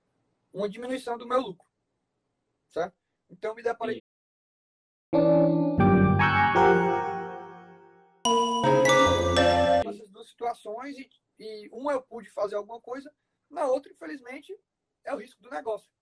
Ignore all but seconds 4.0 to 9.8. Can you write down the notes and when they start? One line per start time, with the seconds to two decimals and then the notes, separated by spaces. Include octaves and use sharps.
5.13 E3 C#4 D4
5.78 G1 F#2 A#2 G3 G5 D6
6.19 G#5 A#5 C#6 E6 F#6 G6
6.55 F3 G4 A#4 F#5
8.25 A#3 B5
8.63 C#3 D#4 E4 G#4 C5
8.85 C#4 B4 C#5 D6 B6
9.06 F2
9.37 C4 C5 D5 F5 A5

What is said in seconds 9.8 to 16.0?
com essas duas situações e, e uma eu pude fazer alguma coisa, na outra, infelizmente, é o risco do negócio.